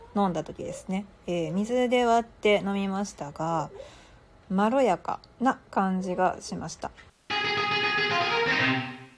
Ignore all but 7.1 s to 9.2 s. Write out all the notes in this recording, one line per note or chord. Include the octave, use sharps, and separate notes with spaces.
G#4
G#4
G#4
G#4
G#4
G#4
F4
G#4
A#4
C4
D#4
C3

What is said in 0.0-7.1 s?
飲んだ時ですね、えー、水で割って飲みましたがまろやかな感じがしました。